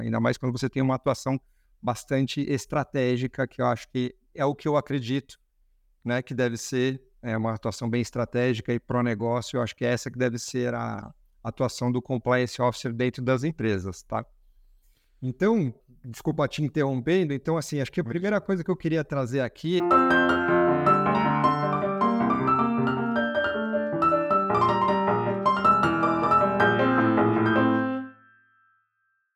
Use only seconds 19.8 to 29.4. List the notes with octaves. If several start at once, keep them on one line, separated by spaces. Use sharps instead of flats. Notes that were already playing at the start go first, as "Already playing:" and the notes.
Already playing: F3
C4 E6
F2 G6
F3 F6
F2
D3
G3 E6
D2
A#5
D3
D3 C6
G3
D6
G3
A#3 C6
C2
D6
C3
E6
A#3 D6
C3
F6
A#3
D4 G6
D4 G6
F6
A3
D4
E3
E6
D4
G3 E6
A#1 D6
C6
G3 A#5
C6
G3 A#5
A#1
G3
G3 C6
F6
E1 E6
E3 F6
E1 D6
E1 D6
E6
G3
A#1 G6
C4
A2
A#1
A2
G6
C4